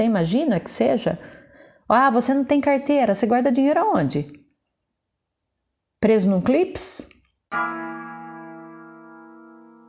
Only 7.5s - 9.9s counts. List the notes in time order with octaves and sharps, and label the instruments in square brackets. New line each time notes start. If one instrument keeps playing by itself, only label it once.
[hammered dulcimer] E3 A#3 E4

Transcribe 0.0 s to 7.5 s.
imagina que seja? Ah, você não tem carteira, você guarda dinheiro aonde? Preso num clips?